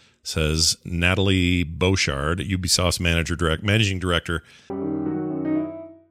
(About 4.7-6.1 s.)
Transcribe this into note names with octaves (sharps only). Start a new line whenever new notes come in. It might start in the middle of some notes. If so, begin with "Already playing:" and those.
Already playing: F#2 G3 G4
D#3
D#3 F#3 F#4
F#2
D#4
E4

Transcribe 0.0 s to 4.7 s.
says Natalie Beauchard, Ubisoft's manager direct, managing director.